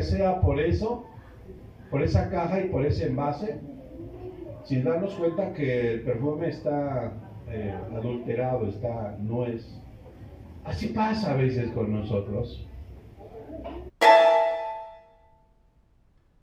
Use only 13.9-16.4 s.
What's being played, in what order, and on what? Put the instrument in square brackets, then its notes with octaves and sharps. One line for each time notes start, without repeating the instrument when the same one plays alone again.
[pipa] A#4 E5 G#5 A5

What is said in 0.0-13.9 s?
sea por eso, por esa caja y por ese envase, sin darnos cuenta que el perfume está eh, adulterado, está, no es. Así pasa a veces con nosotros.